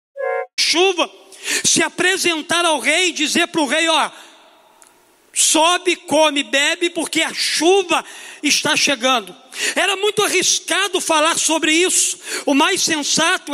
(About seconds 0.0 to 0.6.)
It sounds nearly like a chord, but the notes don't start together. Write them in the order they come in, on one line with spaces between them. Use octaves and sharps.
C#5 C5 A#4 F#5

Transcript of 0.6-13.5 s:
chuva, se apresentar ao rei e dizer para o rei: ó, sobe, come, bebe, porque a chuva está chegando. Era muito arriscado falar sobre isso, o mais sensato